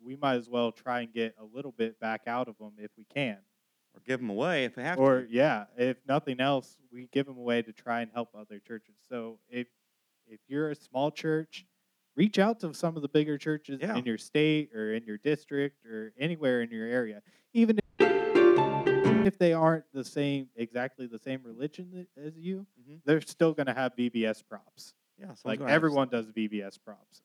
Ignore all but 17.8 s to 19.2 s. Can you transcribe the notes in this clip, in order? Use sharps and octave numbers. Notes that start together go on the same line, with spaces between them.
G4 A4 F5
F4 G4 C#5 D5
C#2 A5
G4
G2 C#3 F#3 G3 A3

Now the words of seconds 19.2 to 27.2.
if they aren't the same exactly the same religion as you, Mhm. they're still going to have VBS props. Yeah, Like gonna have to- everyone does VBS props,